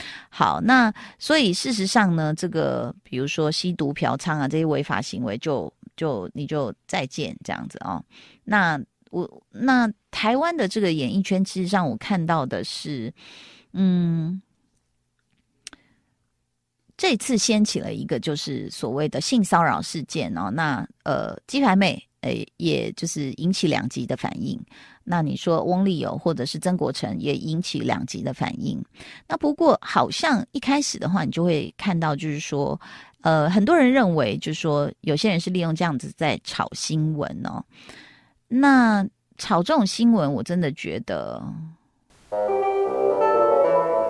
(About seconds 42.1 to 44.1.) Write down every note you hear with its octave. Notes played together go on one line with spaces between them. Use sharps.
G#2
G4
G4
C2
G2
A4
A#2
C#4
E3
E3
A2